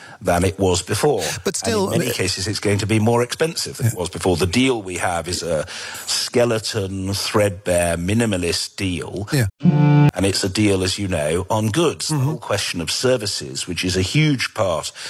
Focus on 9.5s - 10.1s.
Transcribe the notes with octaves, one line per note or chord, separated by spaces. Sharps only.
D3 F3